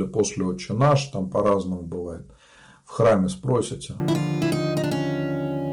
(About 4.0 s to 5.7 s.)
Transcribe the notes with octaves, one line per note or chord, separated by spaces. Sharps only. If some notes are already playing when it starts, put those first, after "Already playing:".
Already playing: D#2 D3 F3
E4
F4
E4
D#4
D#4
D4
C#4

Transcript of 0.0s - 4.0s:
после отче наш, там по-разному бывает в храме спросите.